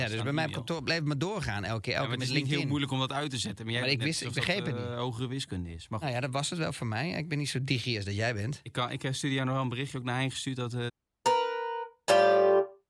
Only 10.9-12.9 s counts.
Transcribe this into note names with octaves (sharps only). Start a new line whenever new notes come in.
A#4 B4
A2 G3 F4 G4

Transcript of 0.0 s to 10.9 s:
Ja, dus bij mij op kantoor bleef het maar doorgaan elke keer. Ja, Elke maar het is niet heel moeilijk om dat uit te zetten. Maar, jij Maar ik wist- ik begreep dat, het eh, hogere wiskunde is. Maar. Nou ja, dat was het wel voor mij. Ik ben niet zo digi als dat jij bent. Ik, kan, ik heb studio nog wel een berichtje ook naar hen gestuurd dat eh,